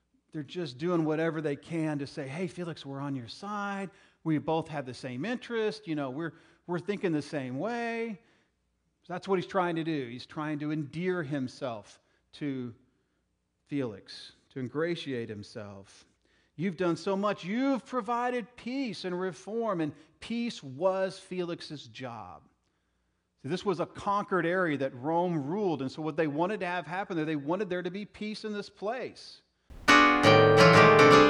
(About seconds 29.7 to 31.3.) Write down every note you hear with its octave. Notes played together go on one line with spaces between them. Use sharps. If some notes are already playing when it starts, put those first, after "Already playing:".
B3 D4 F4 F#4 G#4
A2 D#3 G3 G5
B2 E3 F#3 E4 F4
A#2 D#3 G#3 A3 G4
C3 D4 A4
G3 D4 G#4 C5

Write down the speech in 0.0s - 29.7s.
they're just doing whatever they can to say, hey, Felix, we're on your side. We both have the same interest. You know, we're, we're thinking the same way. that's what he's trying to do. He's trying to endear himself to Felix, to ingratiate himself. You've done so much. You've provided peace and reform, and peace was Felix's job. See, this was a conquered area that Rome ruled, and so what they wanted to have happen there, they wanted there to be peace in this place.